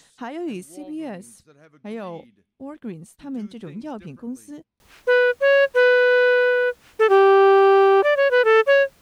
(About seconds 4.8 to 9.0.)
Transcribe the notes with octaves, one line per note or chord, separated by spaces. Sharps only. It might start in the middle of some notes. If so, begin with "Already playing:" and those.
B4
C#5
B4
A4
G4
D5
C#5
B4
A4
C#5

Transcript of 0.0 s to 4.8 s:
还有与 CBS、还有 Walgreens 他们这种药品公司，